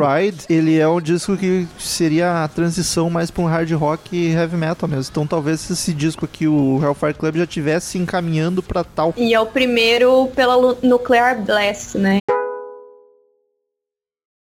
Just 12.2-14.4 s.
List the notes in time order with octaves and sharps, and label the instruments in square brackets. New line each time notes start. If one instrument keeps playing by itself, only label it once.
[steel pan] G#4 B4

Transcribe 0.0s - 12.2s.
Ride, ele é um disco que seria a transição mais pra um hard rock e heavy metal mesmo. Então talvez esse disco aqui, o Hellfire Club, já tivesse encaminhando pra tal. E é o primeiro pela Nuclear Blast, né?